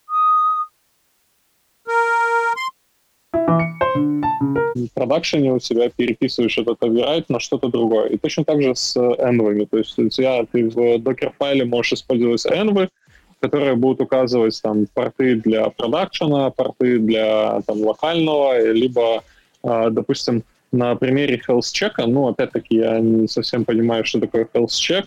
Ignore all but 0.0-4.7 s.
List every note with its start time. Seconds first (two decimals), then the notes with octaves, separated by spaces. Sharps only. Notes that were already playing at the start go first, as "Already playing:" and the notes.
0.09 D#6
1.88 A#4
2.56 C6
3.34 E4
3.48 E3
3.59 C#7
3.81 C5
3.95 D3
4.23 A5
4.41 C#3
4.56 A#4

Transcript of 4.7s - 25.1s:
продакшене у себя переписываешь этот override на что-то другое. И точно так же с env. То есть у тебя ты в докер-файле можешь использовать env, которые будут указывать там порты для продакшена, порты для там, локального, либо, допустим, на примере health check, ну, опять-таки, я не совсем понимаю, что такое health check.